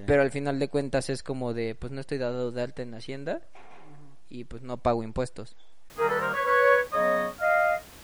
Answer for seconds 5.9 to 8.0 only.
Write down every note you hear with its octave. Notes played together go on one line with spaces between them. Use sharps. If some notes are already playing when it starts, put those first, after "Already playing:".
D#2 D#3 G3 A#3 D#4 G#4 A#4
A4 B4
A#4 C5
B4 C#5
B4 C#5
C#3 F#3 B3 C#5 D#5
D#5 F5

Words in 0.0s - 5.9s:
Pero al final de cuentas es como de, pues no estoy dado de alta en Hacienda y pues no pago impuestos.